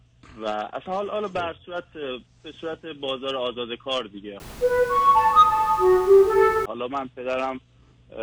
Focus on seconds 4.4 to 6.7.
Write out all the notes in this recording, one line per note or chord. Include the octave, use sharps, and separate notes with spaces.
B4
C#6
A5
D#6
A5
F#4
G4
A4